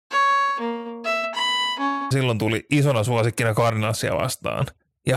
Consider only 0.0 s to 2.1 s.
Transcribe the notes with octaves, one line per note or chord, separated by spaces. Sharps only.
C#5
A#3
E5
B5
C#4